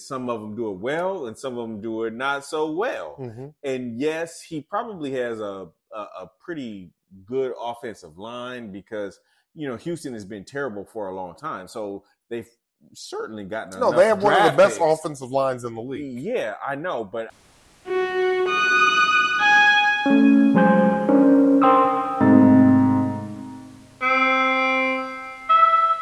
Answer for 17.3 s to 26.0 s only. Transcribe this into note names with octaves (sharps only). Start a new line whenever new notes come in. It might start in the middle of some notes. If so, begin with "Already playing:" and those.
F#4
D#6 F#6
G#5
A3 C#4
F3 F#3 G#3 C5 G#5 G6
C#4 D4 A#4 C5
A#4 C5 G5 C6 D#6 E6
G#2 C3 A3 C4 A6
C4
E5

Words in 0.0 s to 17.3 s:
some of them do it well and some of them do it not so well. Mhm. And yes, he probably has a, a, a pretty good offensive line because, you know, Houston has been terrible for a long time. So they've certainly gotten No, they have one of the best picks. offensive lines in the league. Yeah, I know, but